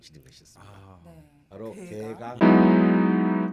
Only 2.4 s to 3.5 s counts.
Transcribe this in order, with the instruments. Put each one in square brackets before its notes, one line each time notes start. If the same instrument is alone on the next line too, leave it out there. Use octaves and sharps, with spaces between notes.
[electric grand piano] F#3 G#3 B3 D#4 E4